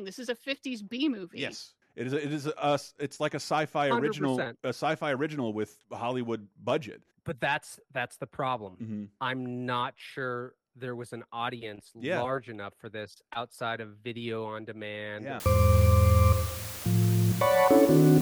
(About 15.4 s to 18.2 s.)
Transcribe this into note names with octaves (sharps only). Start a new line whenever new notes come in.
E2 G#2 C5 D6
A2 F3
C#5 D5 F#5 A5 B5 C#6
C#4 D4 E4 A4 C#5
D#3 C4 D4 F#4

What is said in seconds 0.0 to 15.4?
This is a 50s B movie. yes. It is. A, it is a. It's like a sci-fi original. 100%. A sci-fi original with Hollywood budget. But that's that's the problem. hmm I'm not sure there was an audience Yeah. large enough for this outside of video on demand Yeah.